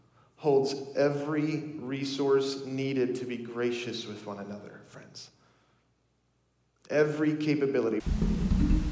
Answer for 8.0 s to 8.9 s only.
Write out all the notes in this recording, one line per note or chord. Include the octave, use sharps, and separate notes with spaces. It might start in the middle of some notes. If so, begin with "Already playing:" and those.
B3
G#3
F3
G3
G3
G#3
D4
D#4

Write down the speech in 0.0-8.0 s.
holds every resource needed to be gracious with one another, friends. Every capability.